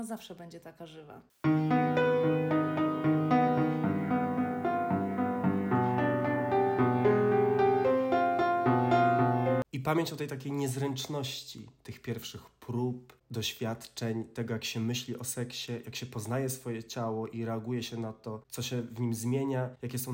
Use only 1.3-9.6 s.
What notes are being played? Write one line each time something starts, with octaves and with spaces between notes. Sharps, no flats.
D#3
B3
B4
D#3
D#4
D#4
D#3
B3
D#3
G2
B3
B3
F4
G2
B3
G2
B2
D4
D4
G4
B2
G#3
G4
G4
C4
F4
F4
B2
F4
B2
C4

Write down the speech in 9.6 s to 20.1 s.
I pamięć o tej takiej niezręczności tych pierwszych prób, doświadczeń, tego jak się myśli o seksie, jak się poznaje swoje ciało i reaguje się na to, co się w nim zmienia, jakie są